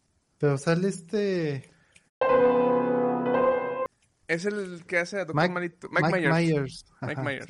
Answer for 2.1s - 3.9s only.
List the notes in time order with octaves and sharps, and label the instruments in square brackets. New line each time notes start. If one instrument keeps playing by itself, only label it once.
[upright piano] C5
[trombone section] F2 C#3 F#3 B3 [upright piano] B4
[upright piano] B4
C5